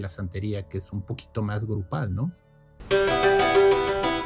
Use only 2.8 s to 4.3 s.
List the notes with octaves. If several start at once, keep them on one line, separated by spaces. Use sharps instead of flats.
G3
B3 E4
G3
B3 E4
G3
B3 E4
G3
B3 E4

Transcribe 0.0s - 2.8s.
la santería, que es un poquito más grupal, ¿no?